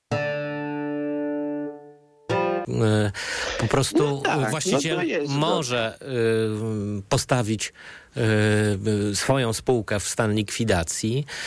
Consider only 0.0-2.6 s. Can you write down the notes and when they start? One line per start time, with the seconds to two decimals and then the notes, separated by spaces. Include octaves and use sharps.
0.11 D3
2.30 F3 G3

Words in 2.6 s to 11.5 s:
E, po prostu No tak, no właściciel no. może e, postawić e, swoją spółkę w stan likwidacji,